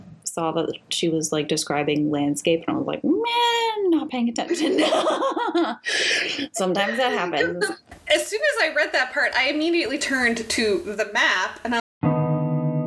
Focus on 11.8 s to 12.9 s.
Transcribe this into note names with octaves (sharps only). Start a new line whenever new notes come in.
D3 D#3 B3 D#4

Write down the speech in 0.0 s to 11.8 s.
saw that she was like describing landscape and I was like, man, not paying attention. Sometimes that happens. As soon as I read that part, I immediately turned to the map and I